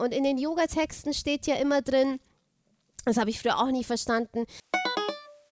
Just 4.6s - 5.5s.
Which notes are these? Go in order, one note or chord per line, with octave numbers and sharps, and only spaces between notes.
F#5
B4
G#4
D5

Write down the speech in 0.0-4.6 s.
Und in den Yoga-Texten steht ja immer drin, das habe ich früher auch nie verstanden.